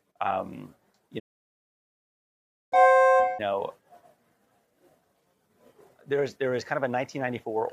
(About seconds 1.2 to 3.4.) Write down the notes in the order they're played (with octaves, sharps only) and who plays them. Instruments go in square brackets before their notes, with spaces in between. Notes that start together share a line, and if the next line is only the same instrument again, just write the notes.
[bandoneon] C5 [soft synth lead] F#5